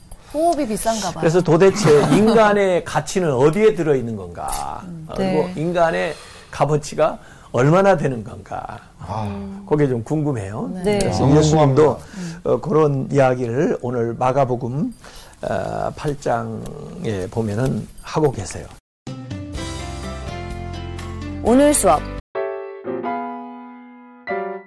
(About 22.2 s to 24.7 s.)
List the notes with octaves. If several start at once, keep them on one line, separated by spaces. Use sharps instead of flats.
G4 A4 C#5 E5
A#2 F3 F#3 C4 G4
B3 G#4 F5 B5
F#3 G3 D5 F5 B6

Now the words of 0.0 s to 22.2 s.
흡이 비싼가 봐요. 그래서 도대체 인간의 가치는 어디에 들어 있는 건가? 어, 네. 그리고 인간의 값어치가 얼마나 되는 건가? 아, 그게 좀 궁금해요. 네. 그래서 너무 예수님도 어, 그런 이야기를 오늘 마가복음 어, 8장에 보면은 하고 계세요. 오늘 수업